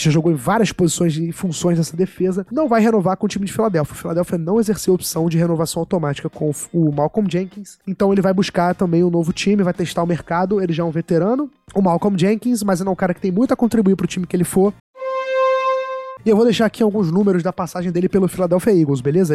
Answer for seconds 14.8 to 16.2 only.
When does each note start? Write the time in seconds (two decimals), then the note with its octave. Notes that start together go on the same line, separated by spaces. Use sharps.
15.01 C5